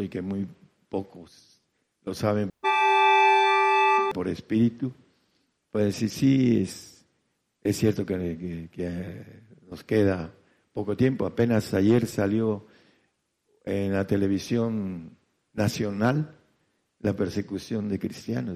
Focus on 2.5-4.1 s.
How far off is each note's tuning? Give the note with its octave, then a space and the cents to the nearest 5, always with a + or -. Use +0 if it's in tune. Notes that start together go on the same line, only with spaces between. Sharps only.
G4 +0 A5 -20 D6 +0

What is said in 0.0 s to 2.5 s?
y que muy pocos lo saben